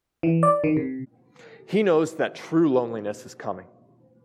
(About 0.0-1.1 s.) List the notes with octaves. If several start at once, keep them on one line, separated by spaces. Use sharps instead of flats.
E3
D5
D#3
C3